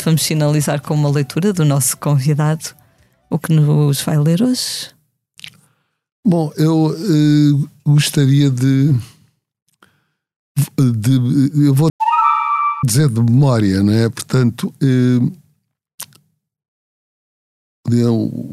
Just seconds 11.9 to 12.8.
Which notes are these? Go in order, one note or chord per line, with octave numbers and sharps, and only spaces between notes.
A5
A#5
D#6
E6
D6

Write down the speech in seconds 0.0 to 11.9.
vamos finalizar com uma leitura do nosso convidado. O que nos vai ler hoje? Bom, eu eh, gostaria de, de. Eu vou